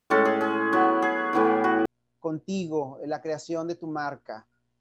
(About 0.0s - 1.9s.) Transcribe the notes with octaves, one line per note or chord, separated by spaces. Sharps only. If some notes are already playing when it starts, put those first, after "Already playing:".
A2 G#3 C#4 A4
G#4
G#4
F#3 B3 E4
G#4
A2 E3 B3 E4
F#4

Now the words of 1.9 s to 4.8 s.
contigo la creación de tu marca.